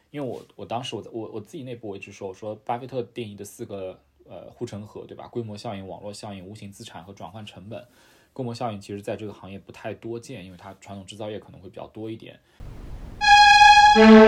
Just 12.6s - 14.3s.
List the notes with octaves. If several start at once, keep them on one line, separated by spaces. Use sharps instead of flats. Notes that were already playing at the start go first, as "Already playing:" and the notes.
G#5
A3